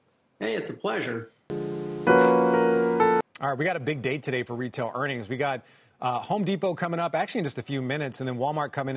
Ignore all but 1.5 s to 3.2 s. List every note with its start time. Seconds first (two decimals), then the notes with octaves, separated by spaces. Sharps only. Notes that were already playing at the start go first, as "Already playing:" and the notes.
Already playing: D3 F3 G#3
2.07 F3 A#3 C#4 F#4 B4
2.54 A#4
3.00 A4